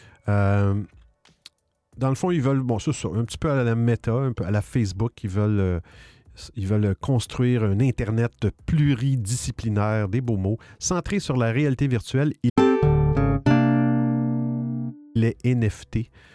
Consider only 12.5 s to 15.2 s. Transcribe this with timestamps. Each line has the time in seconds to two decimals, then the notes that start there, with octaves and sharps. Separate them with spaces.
12.58 C4 G4 A4
12.83 D1 D3
13.15 G#1 C#3
13.46 C3 A#3 D4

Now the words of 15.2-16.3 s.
les NFT,